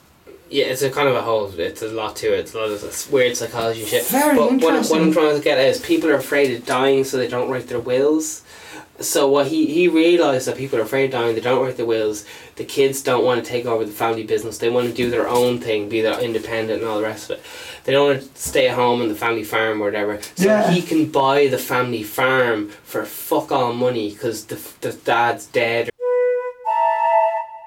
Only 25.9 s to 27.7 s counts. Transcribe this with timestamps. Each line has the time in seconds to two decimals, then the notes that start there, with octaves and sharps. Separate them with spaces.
25.99 B4
26.66 E5 A5 A#5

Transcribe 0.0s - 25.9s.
yeah, it's a kind of a whole. It's a lot to it. It's a lot of weird psychology shit. Very but what, I'm- what. I'm trying to get at is people are afraid of dying, so they don't write their wills. So what he he realized that people are afraid of dying. They don't write their wills. The kids don't want to take over the family business. They want to do their own thing, be their independent and all the rest of it. They don't want to stay at home in the family farm or whatever. So Yeah. he can buy the family farm for fuck all money because the, the dad's dead